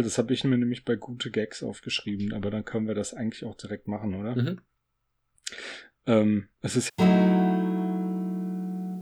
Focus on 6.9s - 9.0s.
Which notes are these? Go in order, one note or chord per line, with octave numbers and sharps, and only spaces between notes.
F#3 A3 D#4 E4 F#4